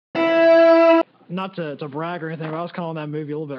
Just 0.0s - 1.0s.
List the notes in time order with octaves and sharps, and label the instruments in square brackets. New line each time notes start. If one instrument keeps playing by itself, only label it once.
[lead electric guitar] E4